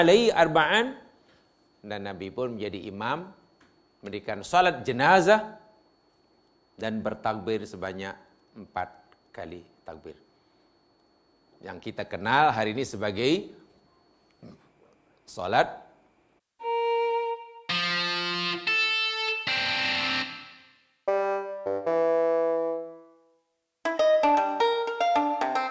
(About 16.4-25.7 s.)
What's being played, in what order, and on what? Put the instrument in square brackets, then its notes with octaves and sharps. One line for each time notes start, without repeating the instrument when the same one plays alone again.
[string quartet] A#4
[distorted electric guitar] F3
A4
C4 D4
[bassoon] G3
G2
E3
[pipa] E4
D#5
D4
G3
A#4
A#4
F5
D4
C3
C4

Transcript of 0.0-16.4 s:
arba'an dan Nabi pun menjadi imam mendirikan salat jenazah dan bertakbir sebanyak empat kali takbir. Yang kita kenal hari ini sebagai salat